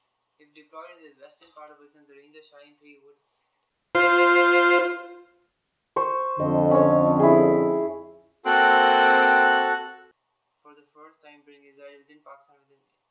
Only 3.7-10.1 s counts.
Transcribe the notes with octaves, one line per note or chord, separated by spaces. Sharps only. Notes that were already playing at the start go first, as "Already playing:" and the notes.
F4 C5
C5 C#6
F2 D3 D#5
C#4 C#5
E4 G#4
A#3 C4 F#4 A4 F#6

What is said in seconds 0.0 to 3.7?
If deployed in the western part of Pakistan, the range of Shaheen 3 would,